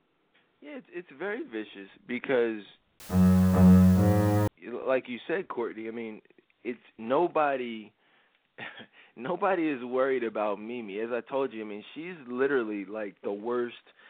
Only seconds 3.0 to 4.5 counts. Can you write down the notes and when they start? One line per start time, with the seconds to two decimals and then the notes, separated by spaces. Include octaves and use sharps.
3.10 F#2
3.53 F#2
3.96 G#2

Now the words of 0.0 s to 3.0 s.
Yeah, it's it's very vicious because,